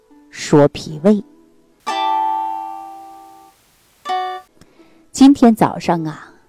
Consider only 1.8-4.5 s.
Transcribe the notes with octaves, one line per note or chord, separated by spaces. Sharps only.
E4 G4 A5 D6
F#4 D5